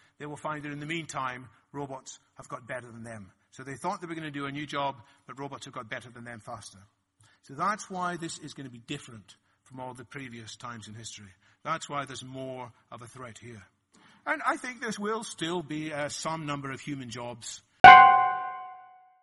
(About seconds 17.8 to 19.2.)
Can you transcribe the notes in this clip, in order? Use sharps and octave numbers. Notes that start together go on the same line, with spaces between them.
F#5 G5 C6